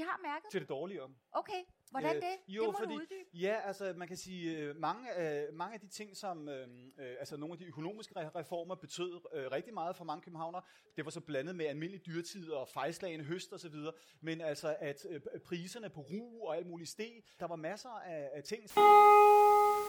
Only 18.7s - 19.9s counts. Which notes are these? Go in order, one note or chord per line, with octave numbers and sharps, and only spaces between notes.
G#4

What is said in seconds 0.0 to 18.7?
har mærket? Til det dårligere. Okay. Hvordan det? Øh, jo, det må fordi, du uddybe. Ja, altså man kan sige, øh, mange, af, mange af de ting, som, øh, øh, altså nogle af de økonomiske reformer betød øh, rigtig meget for mange københavner, det var så blandet med almindelig dyrtid og fejlslagende høst og så videre, men altså at øh, priserne på ru og alt muligt steg, der var masser af, af ting,